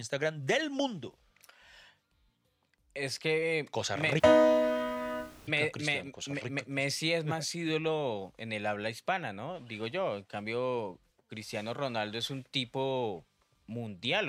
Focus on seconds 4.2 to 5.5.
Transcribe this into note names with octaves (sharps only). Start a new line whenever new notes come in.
B3 D#4 D#5